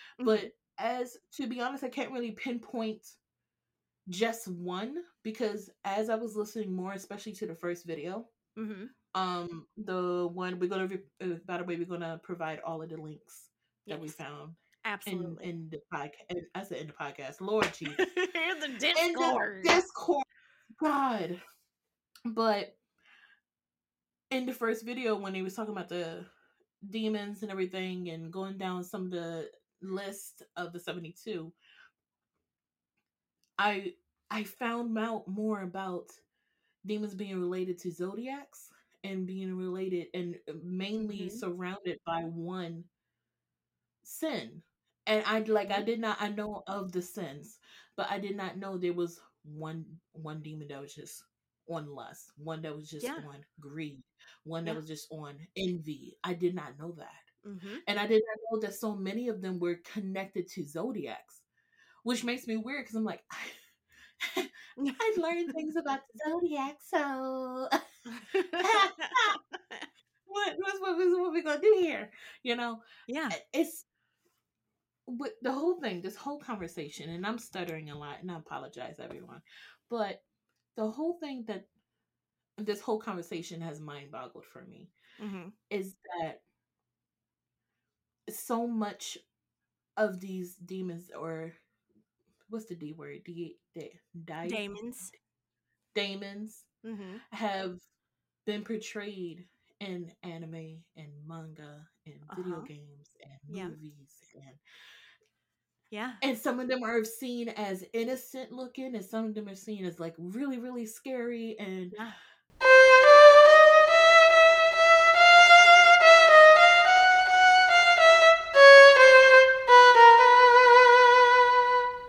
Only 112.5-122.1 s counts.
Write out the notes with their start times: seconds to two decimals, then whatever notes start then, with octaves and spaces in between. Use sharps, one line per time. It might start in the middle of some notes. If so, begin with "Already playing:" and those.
112.63 C5
113.06 D5
113.48 D#5
113.90 E5
114.33 E5
114.75 E5
115.18 F5
116.02 E5
116.31 D#5
116.59 F5
116.87 F#5
117.29 F#5
117.71 F5
118.00 E5
118.56 C#5
118.99 C5
119.69 B4
119.97 A#4
120.25 B4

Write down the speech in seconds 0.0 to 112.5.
Mhm. But as to be honest, I can't really pinpoint just one because as I was listening more, especially to the first video, Mhm. um, the one we're gonna re- uh, by the way, we're gonna provide all of the links that we found in absolutely. in the podcast. I said in the podcast, Lord Jesus, Here's the in Discord. the Discord, God. But in the first video, when he was talking about the demons and everything, and going down some of the list of the seventy-two, I I found out more about demons being related to zodiacs and being related and mainly Mhm. surrounded by one sin. And I like I did not I know of the sins, but I did not know there was one one demon that was just on lust, one that was just Yeah. on greed, one Yeah. that was just on envy. I did not know that. Mm-hmm. And I did not know that so many of them were connected to zodiacs, which makes me weird because I'm like, I learned things about the zodiac, so what, what's what, what's what we gonna do here? You know, yeah. it's but the whole thing, this whole conversation, and I'm stuttering a lot, and I apologize, everyone, but the whole thing that this whole conversation has mind boggled for me Mm-hmm. is that so much of these demons or what's the D word? D, D, di- Damons. Daemons Mm-hmm. have been portrayed in anime and manga and video Uh-huh. games and Yeah. movies and Yeah. and some of them are seen as innocent looking and some of them are seen as like really really scary and Yeah.